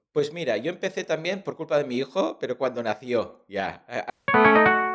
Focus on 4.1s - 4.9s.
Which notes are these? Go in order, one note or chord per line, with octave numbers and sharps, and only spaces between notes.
C#5
A3 B3 B4
C#4 C#5
D#4 D#5
F#4 F#5